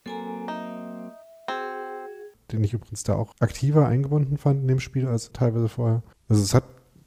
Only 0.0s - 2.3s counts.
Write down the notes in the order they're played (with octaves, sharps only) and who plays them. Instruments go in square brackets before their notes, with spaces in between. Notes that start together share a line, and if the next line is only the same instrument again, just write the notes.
[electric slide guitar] F#3 A#3 C4 [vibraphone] A4 G#5 A#5
[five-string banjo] D#4 [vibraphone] E5
[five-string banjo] C4 [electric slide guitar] F#4 [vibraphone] G#4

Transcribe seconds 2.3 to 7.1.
den ich übrigens da auch aktiver eingebunden fand in dem Spiel als teilweise vorher. Also es hat